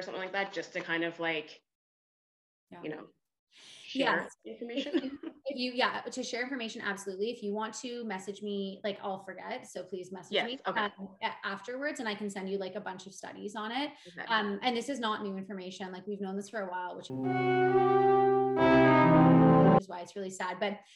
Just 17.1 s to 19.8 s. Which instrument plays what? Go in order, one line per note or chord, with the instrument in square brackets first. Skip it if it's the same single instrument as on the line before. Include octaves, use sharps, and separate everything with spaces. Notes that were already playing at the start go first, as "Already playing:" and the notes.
Already playing: [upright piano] C3
[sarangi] F#4
G4
[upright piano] C3 [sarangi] E4
[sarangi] D#4
[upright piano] E3
[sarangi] C4
[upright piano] A3
G3
F#3